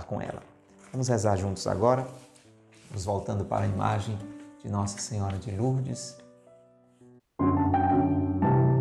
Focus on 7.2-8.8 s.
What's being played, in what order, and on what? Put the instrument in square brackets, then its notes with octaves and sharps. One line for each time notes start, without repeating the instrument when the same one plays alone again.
[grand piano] F#2 D3 F#3 C6
A5
G5
F#2 D3 F#3
C3 E3 G3 A5